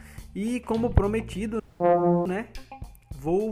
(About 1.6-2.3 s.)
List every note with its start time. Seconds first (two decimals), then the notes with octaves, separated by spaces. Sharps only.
1.80 F3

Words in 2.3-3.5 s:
né? Vou